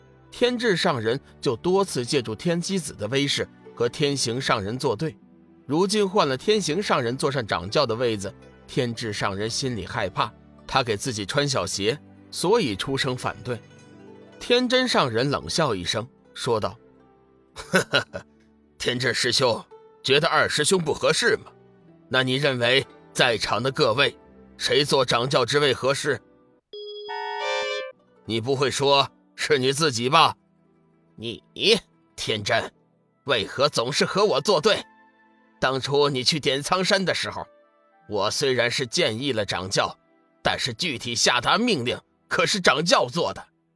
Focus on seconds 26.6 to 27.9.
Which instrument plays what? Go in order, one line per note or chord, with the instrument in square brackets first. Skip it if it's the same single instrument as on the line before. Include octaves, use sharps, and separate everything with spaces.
[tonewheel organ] G#4
[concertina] F#5 A5 A#5
[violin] C5 D5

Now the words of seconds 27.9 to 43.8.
你不会说是你自己吧？你天真，为何总是和我作对？当初你去点苍山的时候，我虽然是建议了掌教，但是具体下达命令可是掌教做的。